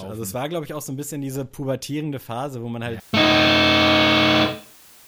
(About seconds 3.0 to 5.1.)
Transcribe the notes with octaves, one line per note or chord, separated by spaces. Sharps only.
A3 D#4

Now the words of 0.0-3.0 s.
kaufen. also es war, glaube ich, auch so ein bisschen diese pubertierende Phase, wo man halt